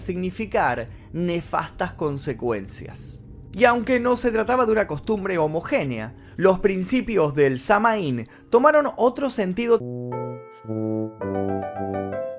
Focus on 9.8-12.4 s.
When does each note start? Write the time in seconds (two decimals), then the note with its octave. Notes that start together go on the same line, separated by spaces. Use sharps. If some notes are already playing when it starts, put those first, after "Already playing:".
Already playing: B2
10.12 A4 C5
10.66 A2
11.21 G2 B4 D5
11.34 D5 F#5
11.48 E5 G5
11.62 D5 F#5
11.76 G2 E5 G5
11.94 D5 F#5
12.12 C5 E5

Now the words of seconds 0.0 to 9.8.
significar nefastas consecuencias. Y aunque no se trataba de una costumbre homogénea, los principios del Samaín tomaron otro sentido